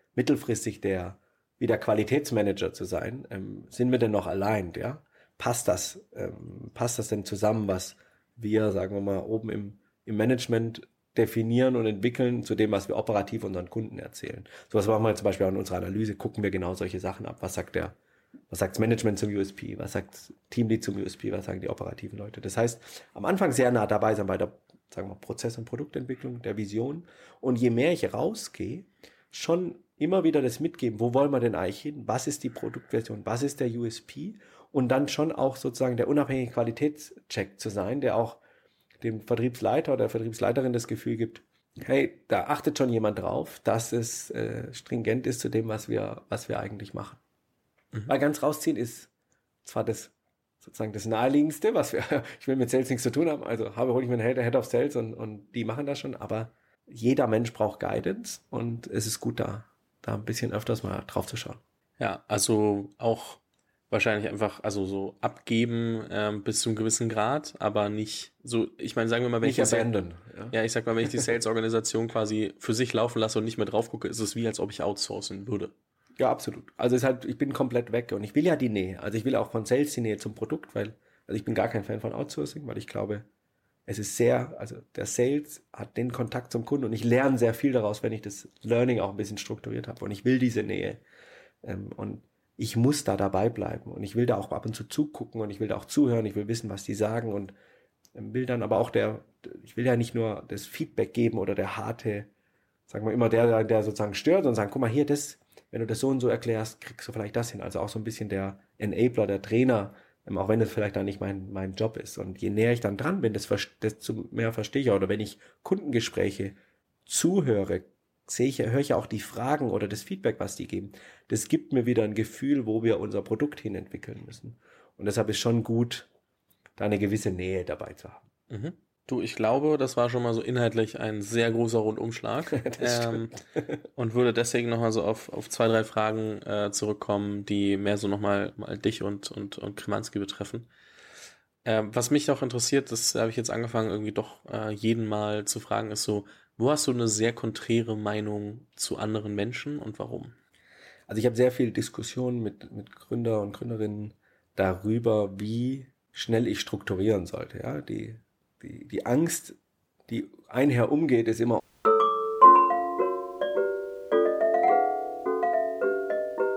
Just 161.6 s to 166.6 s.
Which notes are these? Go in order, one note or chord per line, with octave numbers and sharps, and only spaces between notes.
E4 A4 C#5 E6
D6
C#4 F4 A#4 C#5 C6
B5
F5
F#4 A#4 C#5
D5
E4 G4 B4
C#4 F4 A4 D5
D#5
E5
F5
F#5
D#4 G#4 B4 F5
C#4 F#4 A4
F5
E5
D4 G4 B4
D#5
E4 G4 B4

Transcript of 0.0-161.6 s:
mittelfristig der wieder Qualitätsmanager zu sein. Ähm, sind wir denn noch allein, ja? Passt das, ähm, passt das denn zusammen, was wir, sagen wir mal, oben im, im Management definieren und entwickeln zu dem, was wir operativ unseren Kunden erzählen. So was machen wir zum Beispiel auch in unserer Analyse, gucken wir genau solche Sachen ab. Was sagt der was sagt das Management zum USP? Was sagt Teamlead zum USP? Was sagen die operativen Leute? Das heißt, am Anfang sehr nah dabei sein bei der, sagen wir, Prozess- und Produktentwicklung, der Vision. Und je mehr ich rausgehe, schon immer wieder das mitgeben, wo wollen wir denn eigentlich hin? Was ist die Produktversion? Was ist der USP? Und dann schon auch sozusagen der unabhängige Qualitätscheck zu sein, der auch dem Vertriebsleiter oder der Vertriebsleiterin das Gefühl gibt, hey, da achtet schon jemand drauf, dass es äh, stringent ist zu dem, was wir, was wir eigentlich machen. Mhm. Weil ganz rausziehen ist zwar das sozusagen das naheliegendste, was wir, ich will mit Sales nichts zu tun haben, also habe hole ich mir einen Head of Sales und, und die machen das schon, aber jeder Mensch braucht Guidance und es ist gut da, da ein bisschen öfters mal drauf zu schauen. Ja, also auch wahrscheinlich einfach, also so abgeben ähm, bis zu einem gewissen Grad, aber nicht so, ich meine, sagen wir mal, wenn nicht ich abandon, ja. ja, ich sag mal, wenn ich die Sales-Organisation quasi für sich laufen lasse und nicht mehr drauf gucke, ist es wie, als ob ich outsourcen würde. Ja, absolut. Also es ist halt, ich bin komplett weg und ich will ja die Nähe. Also ich will auch von Sales die Nähe zum Produkt, weil, also ich bin gar kein Fan von Outsourcing, weil ich glaube, es ist sehr, also der Sales hat den Kontakt zum Kunden und ich lerne sehr viel daraus, wenn ich das Learning auch ein bisschen strukturiert habe und ich will diese Nähe. Ähm, und ich muss da dabei bleiben und ich will da auch ab und zu zugucken und ich will da auch zuhören, ich will wissen, was die sagen und ähm, will dann aber auch der, ich will ja nicht nur das Feedback geben oder der harte, sagen wir immer der, der sozusagen stört und sagen, guck mal hier, das, wenn du das so und so erklärst, kriegst du vielleicht das hin. Also auch so ein bisschen der Enabler, der Trainer, ähm, auch wenn das vielleicht dann nicht mein, mein Job ist. Und je näher ich dann dran bin, desto mehr verstehe ich. Oder wenn ich Kundengespräche zuhöre, sehe ich, höre ich auch die Fragen oder das Feedback, was die geben. Das gibt mir wieder ein Gefühl, wo wir unser Produkt hin entwickeln müssen. Und deshalb ist schon gut, da eine gewisse Nähe dabei zu haben. Mhm. Du, ich glaube, das war schon mal so inhaltlich ein sehr großer Rundumschlag. ähm, und würde deswegen nochmal so auf, auf zwei, drei Fragen äh, zurückkommen, die mehr so nochmal mal dich und, und, und Kremanski betreffen. Ähm, was mich auch interessiert, das habe ich jetzt angefangen, irgendwie doch äh, jeden Mal zu fragen, ist so, wo hast du eine sehr konträre Meinung zu anderen Menschen und warum? Also ich habe sehr viel Diskussionen mit, mit Gründer und Gründerinnen darüber, wie schnell ich strukturieren sollte. Ja, die die, die Angst die einher umgeht, ist immer